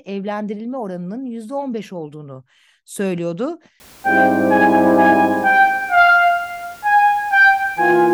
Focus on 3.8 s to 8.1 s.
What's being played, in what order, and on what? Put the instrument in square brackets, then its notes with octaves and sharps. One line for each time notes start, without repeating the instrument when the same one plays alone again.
[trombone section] G#2 G3 C4 E4 G4 [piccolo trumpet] G5
[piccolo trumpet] G#5
G#5
G5
F5
G#5
G5
[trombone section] E3 A#3 F4 [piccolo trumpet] G#5